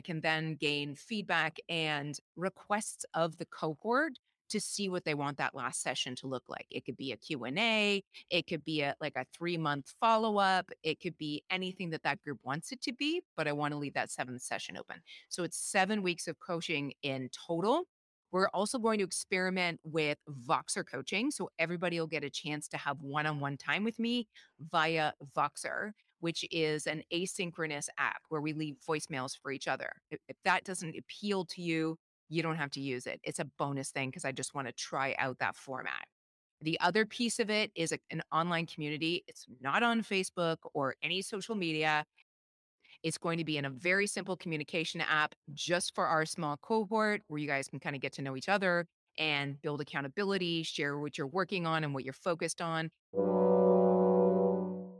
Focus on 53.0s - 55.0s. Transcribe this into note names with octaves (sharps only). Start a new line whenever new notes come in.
G2 F#3 B4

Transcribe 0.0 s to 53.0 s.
can then gain feedback and requests of the cohort to see what they want that last session to look like. It could be a Q&A, it could be a like a 3-month follow-up, it could be anything that that group wants it to be, but I want to leave that 7th session open. So it's 7 weeks of coaching in total. We're also going to experiment with Voxer coaching. So everybody will get a chance to have one on one time with me via Voxer which is an asynchronous app where we leave voicemails for each other. If, that doesn't appeal to you, you don't have to use it. It's a bonus thing because I just want to try out that format. The other piece of it is a, an online community. It's not on Facebook or any social media. It's going to be in a very simple communication app just for our small cohort where you guys can kind of get to know each other and build accountability, share what you're working on and what you're focused on.